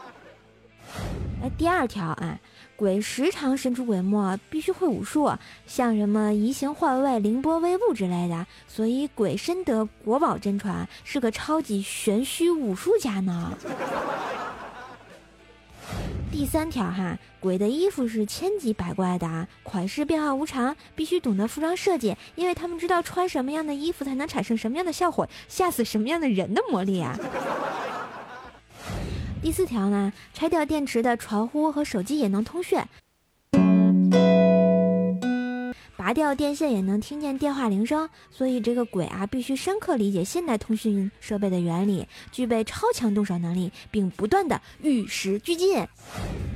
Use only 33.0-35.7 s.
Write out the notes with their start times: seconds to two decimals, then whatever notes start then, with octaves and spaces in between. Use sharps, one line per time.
33.53 F#2 F#3 A3 C#4
34.11 G#2 B4 E5
35.22 B3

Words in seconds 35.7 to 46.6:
拔掉电线也能听见电话铃声，所以这个鬼啊必须深刻理解现代通讯设备的原理，具备超强动手能力，并不断的与时俱进。